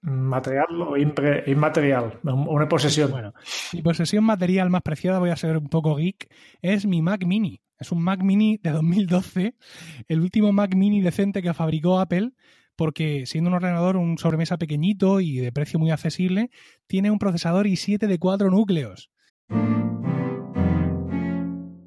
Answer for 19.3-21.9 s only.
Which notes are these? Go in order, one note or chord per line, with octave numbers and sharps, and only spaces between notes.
A2 F3 A#3 D4
C3 E3 G3 B3
F2 C3 D#3 G3 B3
F3 A3 C#4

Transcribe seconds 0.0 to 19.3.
Material o inmaterial, una posesión. Bueno, mi posesión material más preciada, voy a ser un poco geek, es mi Mac Mini. Es un Mac Mini de 2012, el último Mac Mini decente que fabricó Apple, porque siendo un ordenador, un sobremesa pequeñito y de precio muy accesible, tiene un procesador i7 de 4 núcleos.